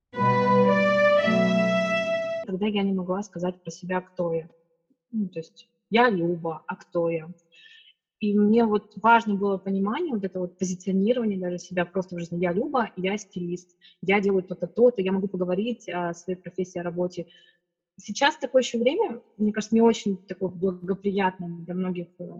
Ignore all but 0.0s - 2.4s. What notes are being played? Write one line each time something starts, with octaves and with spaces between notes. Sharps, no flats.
B2 G3 B4
D5
B2 F#3 A3 E5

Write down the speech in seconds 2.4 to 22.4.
когда я не могла сказать про себя, кто я. Ну, то есть я Люба, а кто я? И мне вот важно было понимание, вот это вот позиционирование даже себя просто в жизни. Я Люба, я стилист, я делаю то-то, то-то, я могу поговорить о своей профессии, о работе. Сейчас такое еще время, мне кажется, не очень такое благоприятное для многих э,